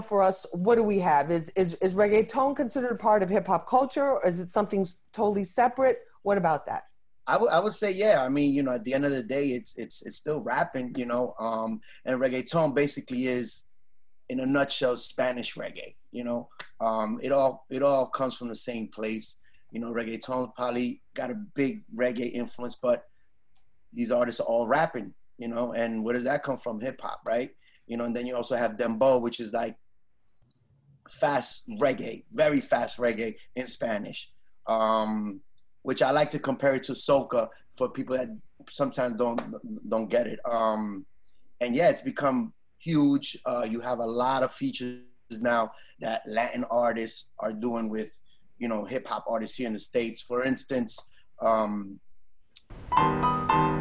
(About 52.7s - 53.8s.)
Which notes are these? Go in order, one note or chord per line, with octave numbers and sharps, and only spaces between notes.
B5
D#2 D#3 G3 B3 A5 C6
B5 D#6
D#2 D#3 G3 B3 A5 C6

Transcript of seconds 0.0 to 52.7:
for us. What do we have? Is is is reggaeton considered part of hip hop culture, or is it something totally separate? What about that? I would I would say yeah. I mean, you know, at the end of the day, it's it's it's still rapping, you know. Um, and reggaeton basically is, in a nutshell, Spanish reggae. You know, um, it all it all comes from the same place. You know, reggaeton probably got a big reggae influence, but these artists are all rapping. You know, and where does that come from? Hip hop, right? You know, and then you also have dembow, which is like fast reggae, very fast reggae in Spanish, um, which I like to compare it to soca for people that sometimes don't don't get it. Um, and yeah, it's become huge. Uh, you have a lot of features now that Latin artists are doing with, you know, hip hop artists here in the states. For instance, um,